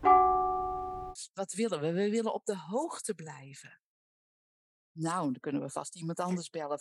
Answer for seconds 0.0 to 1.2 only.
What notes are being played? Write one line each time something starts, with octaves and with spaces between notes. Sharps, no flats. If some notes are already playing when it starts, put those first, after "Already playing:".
D4 F#4 G4 F#5 G#5 D6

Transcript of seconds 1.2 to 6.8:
Wat willen we? We willen op de hoogte blijven. Nou, dan kunnen we vast iemand anders bellen.